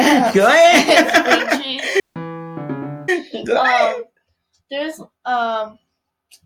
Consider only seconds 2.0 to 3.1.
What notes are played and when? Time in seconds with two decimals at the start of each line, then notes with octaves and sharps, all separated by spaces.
2.16 E3
2.57 D3
2.69 C#3
2.82 D3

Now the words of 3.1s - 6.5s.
trees. Go ahead. Um, there's um,